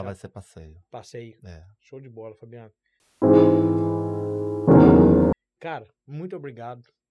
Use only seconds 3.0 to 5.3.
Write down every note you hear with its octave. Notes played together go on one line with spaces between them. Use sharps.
G#2 E3 C4 E4
F#1 E2 D#3 F#3 C#4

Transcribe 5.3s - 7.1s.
Cara, muito obrigado.